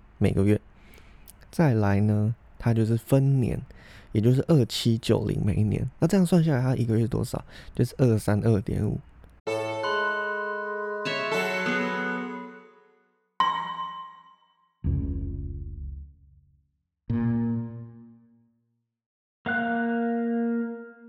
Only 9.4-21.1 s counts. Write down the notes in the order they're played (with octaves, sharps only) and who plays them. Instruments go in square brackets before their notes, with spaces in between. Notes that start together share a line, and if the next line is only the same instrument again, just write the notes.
[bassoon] A2 [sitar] A4
[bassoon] G#3 [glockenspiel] B5 C6 F#6
[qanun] C#5 E5 A5
[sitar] F#3 A4
[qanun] B3 G#4
[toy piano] C6
[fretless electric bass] F1 C#2
A#2
[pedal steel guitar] A#3 F5 F#6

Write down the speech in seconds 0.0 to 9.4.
每个月。再来呢，它就是分年，也就是二七九零每一年。那这样算下来，它一个月多少？就是二三二点五。